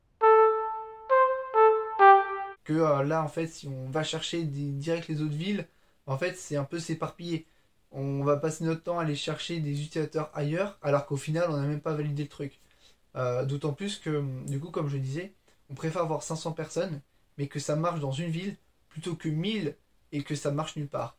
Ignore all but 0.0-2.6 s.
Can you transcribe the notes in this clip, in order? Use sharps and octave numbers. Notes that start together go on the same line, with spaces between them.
A4
C5
A4
G4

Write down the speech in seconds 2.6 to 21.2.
Que euh, là, en fait, si on va chercher direct les autres villes, en fait, c'est un peu s'éparpiller. On va passer notre temps à aller chercher des utilisateurs ailleurs, alors qu'au final, on n'a même pas validé le truc. Euh, d'autant plus que, du coup, comme je disais, on préfère avoir 500 personnes mais que ça marche dans une ville plutôt que 1000 et que ça marche nulle part.